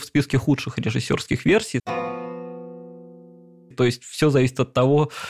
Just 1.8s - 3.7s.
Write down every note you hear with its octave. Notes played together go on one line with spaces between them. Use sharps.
F3 B3 F#4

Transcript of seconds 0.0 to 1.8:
списке худших режиссерских версий.